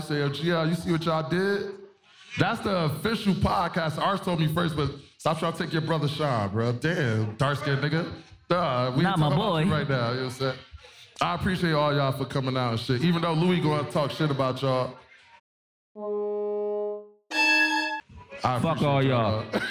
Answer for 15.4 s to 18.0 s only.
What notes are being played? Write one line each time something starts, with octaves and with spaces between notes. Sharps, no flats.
G#3
D#4 A5 G#6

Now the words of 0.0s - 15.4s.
He said, Yo, GL, you see what y'all did? That's the official podcast. Ars told me first, but stop trying to take your brother Sean, bro. Damn, dark skinned nigga. Duh, we Not my boy. right now. You know what I'm saying? I appreciate all y'all for coming out and shit. Even though Louis gonna talk shit about y'all.